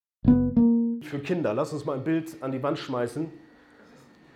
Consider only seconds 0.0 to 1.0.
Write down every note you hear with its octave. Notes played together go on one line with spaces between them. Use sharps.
F#1 B3
A#3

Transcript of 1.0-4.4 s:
für Kinder. Lass uns mal ein Bild an die Wand schmeißen.